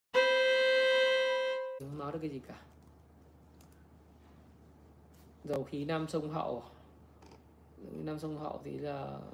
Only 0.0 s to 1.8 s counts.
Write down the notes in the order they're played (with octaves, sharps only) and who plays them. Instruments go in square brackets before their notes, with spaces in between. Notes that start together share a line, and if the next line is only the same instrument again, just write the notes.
[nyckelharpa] C5 B5